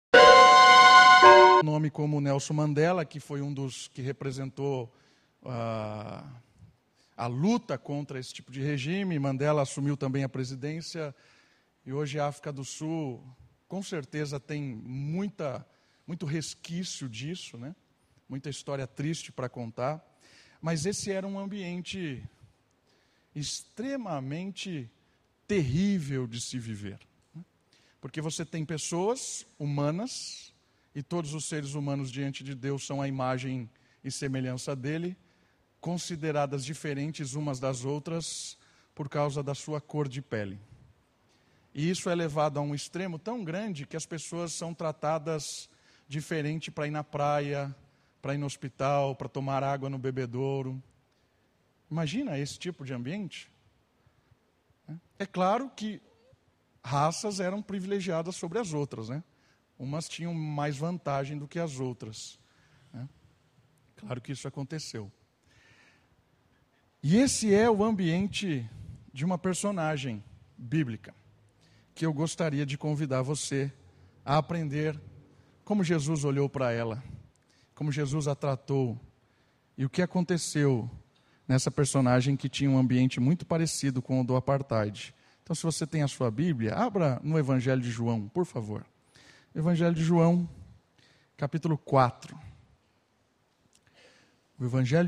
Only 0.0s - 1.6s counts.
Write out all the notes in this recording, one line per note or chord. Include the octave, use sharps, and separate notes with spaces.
B4 C5 D5 F#5 C6
F#4 D5 A#5